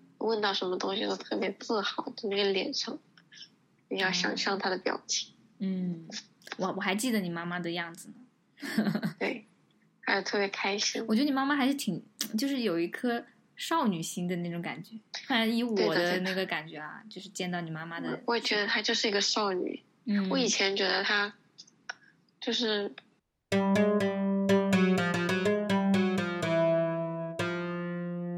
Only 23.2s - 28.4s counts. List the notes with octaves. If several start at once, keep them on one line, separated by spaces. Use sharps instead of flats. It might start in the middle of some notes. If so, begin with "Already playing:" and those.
G3
G#3
G3
G3
F#3
F3
F3
F#3
G#3
G3
F#3
F3
E3
F3